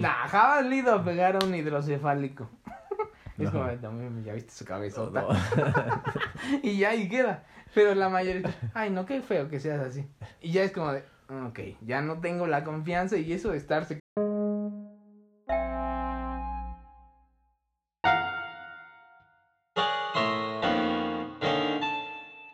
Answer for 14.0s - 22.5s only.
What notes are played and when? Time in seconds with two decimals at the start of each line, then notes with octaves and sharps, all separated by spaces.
14.17 G#3
15.49 A#1 C4 E5 G5 G#5
18.04 F5 F#5 A#5
19.76 G#4 A#4 C#5 D5 F#5 G#5
20.14 A2 A#4 C#5 E5 C6 D#6
20.62 F2 D#3 A#3 B3 C#4
21.41 D3 D#3 A#3 C#4 D#4
21.82 A5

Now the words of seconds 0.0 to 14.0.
Nah, jamás le ido a pegar a un hidrocefálico. Es No. como, mames, ya viste su cabezota. No. y ya ahí queda. Pero la mayoría, ay, no, qué feo que seas así. Y ya es como de, ok, ya no tengo la confianza y eso de estarse